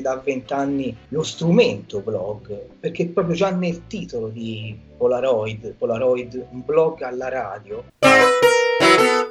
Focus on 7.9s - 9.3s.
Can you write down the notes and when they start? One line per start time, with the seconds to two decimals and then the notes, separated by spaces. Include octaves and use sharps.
8.03 G#2 C4 D5
8.21 B4
8.42 A#4
8.80 E3 F#3 E4
8.98 B3 A4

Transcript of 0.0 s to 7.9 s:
da vent'anni lo strumento blog, perché proprio già nel titolo di Polaroid, Polaroid un blog alla radio,